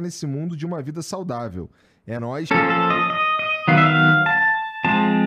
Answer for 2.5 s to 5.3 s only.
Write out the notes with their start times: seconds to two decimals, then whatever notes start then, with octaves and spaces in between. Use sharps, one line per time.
2.51 F3 A#3 C#4 A4
2.70 A4
2.90 D#5
3.10 D#5
3.39 D#5
3.68 D#3 F#3 B3 F5
3.77 E5
3.86 F5
4.26 A5
4.84 F3 G#3 C4 A5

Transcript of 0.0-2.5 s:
nesse mundo de uma vida saudável. É nós,